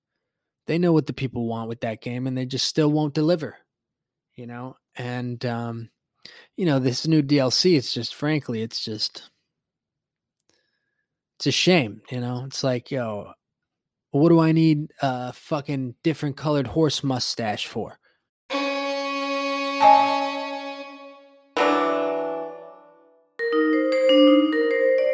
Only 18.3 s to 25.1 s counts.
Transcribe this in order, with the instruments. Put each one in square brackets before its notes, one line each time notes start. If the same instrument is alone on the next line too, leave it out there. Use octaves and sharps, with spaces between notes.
[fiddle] C#4
[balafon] D#5 G#5 A5
[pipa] E3 F#3 D4
[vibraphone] A#4
D#4
C5
C5
D4
D#4
A#4
C5
D5